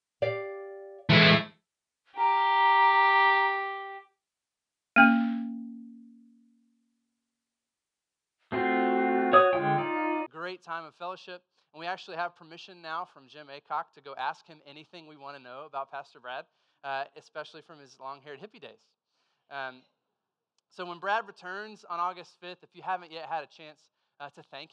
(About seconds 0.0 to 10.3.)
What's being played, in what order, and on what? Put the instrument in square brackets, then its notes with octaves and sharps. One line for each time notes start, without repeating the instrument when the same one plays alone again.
[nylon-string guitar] G4 D5 F5
[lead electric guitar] E3 G#3 [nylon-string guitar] F3 [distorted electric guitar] A3 E4
[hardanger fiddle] G4 [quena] A#5
[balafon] A#3 C#4
[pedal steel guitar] A3 C4 F4 [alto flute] F#4
[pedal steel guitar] C#5 D5 D#6
[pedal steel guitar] D3 G#3 G5 [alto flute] F4
[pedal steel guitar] D#4 D5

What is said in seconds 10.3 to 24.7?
great time of fellowship, and we actually have permission now from Jim Acock to go ask him anything we want to know about Pastor Brad, uh, especially from his long haired hippie days. Um, so when Brad returns on August 5th, if you haven't yet had a chance uh, to thank